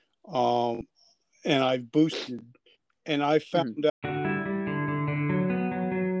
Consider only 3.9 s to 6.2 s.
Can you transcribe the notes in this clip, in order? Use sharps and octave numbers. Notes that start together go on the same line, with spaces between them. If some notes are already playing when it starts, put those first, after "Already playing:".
D3 F#4
G3 E4
G3
D3
D3
D3
F#3
B3
F#3
F#3